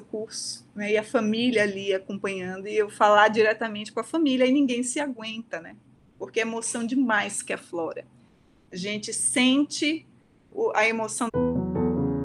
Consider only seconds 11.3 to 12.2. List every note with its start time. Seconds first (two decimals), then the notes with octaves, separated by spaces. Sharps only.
11.34 E2 B4
11.55 F#3
11.75 E2 A4
11.96 C#3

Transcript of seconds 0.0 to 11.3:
curso, né? E a família ali acompanhando, e eu falar diretamente com a família, e ninguém se aguenta, né? Porque é emoção demais que aflora. A gente sente a emoção